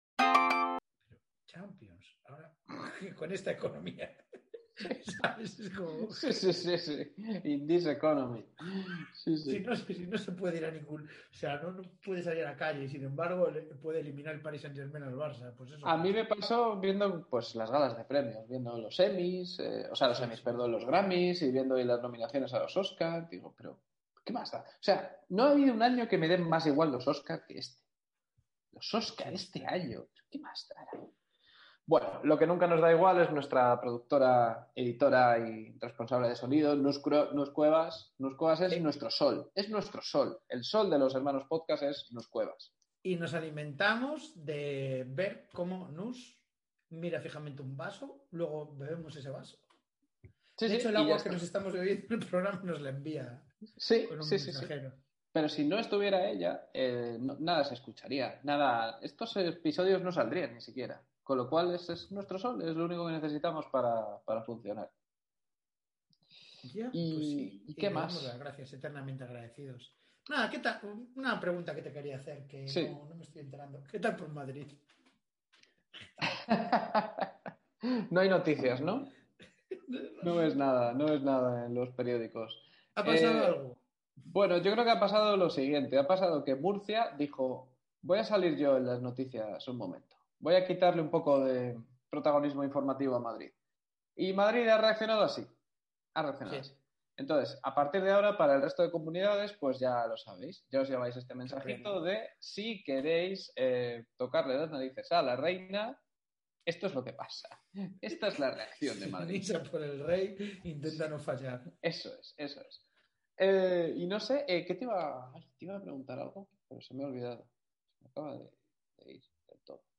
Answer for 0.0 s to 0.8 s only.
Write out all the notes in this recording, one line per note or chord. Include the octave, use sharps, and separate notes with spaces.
C4 F4 A4 D#6
D6
D6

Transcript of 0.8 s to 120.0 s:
Pero, Champions, ahora, con esta economía. ¿Sabes? Es como, Sí, sí, sí, sí. In this economy. Sí, si sí. no, si no se puede ir a ningún, o sea, no, no puede salir a la calle y sin embargo puede eliminar el Paris Saint Germain al Barça. Pues eso. A mí me pasó viendo pues las galas de premios, viendo los Emmys, eh, o sea, los Emmys, perdón, los Grammys y viendo las nominaciones a los Oscars. Digo, pero ¿qué más da? O sea, no ha habido un año que me den más igual los Oscars que este. Los Oscars este año. ¿Qué más dará? Bueno, lo que nunca nos da igual es nuestra productora, editora y responsable de sonido, Nus, Cuevas. Nus Cuevas es Sí. nuestro sol, es nuestro sol. El sol de los hermanos podcast es Nus Cuevas. Y nos alimentamos de ver cómo Nus mira fijamente un vaso, luego bebemos ese vaso. Sí, de sí, hecho, el agua que nos estamos bebiendo en el programa nos la envía Sí, con un sí, sí, sí. mensajero. Pero si no estuviera ella, eh, no- nada se escucharía, nada, estos episodios no saldrían ni siquiera. Con lo cual, ese es nuestro sol, es lo único que necesitamos para, para funcionar. Ya, Y- pues sí. ¿y qué más? las gracias, eternamente agradecidos. Nada, ¿qué tal? Una pregunta que te quería hacer, que Sí. no, no me estoy enterando. ¿Qué tal por Madrid? No hay noticias, ¿no? No ves nada, no ves nada en los periódicos. ¿Ha pasado Eh, algo? Bueno, yo creo que ha pasado lo siguiente. Ha pasado que Murcia dijo, voy a salir yo en las noticias un momento. Voy a quitarle un poco de protagonismo informativo a Madrid. Y Madrid ha reaccionado así. Ha reaccionado Sí. así. Entonces, a partir de ahora, para el resto de comunidades, pues ya lo sabéis. Ya os lleváis este mensajito de si queréis eh, tocarle las narices a la reina, Esto es lo que pasa. Esta es la reacción de Madrid. Misa por el rey, intenta no fallar. Eso es, eso es. Eh, y no sé, eh, ¿qué te iba, ay, te iba a preguntar algo? Pero se me ha olvidado. Se me acaba de, de ir del todo.